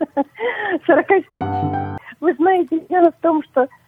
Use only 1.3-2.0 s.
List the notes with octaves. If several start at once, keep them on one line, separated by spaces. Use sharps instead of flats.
G2 F#5
D3
G5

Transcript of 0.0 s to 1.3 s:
40...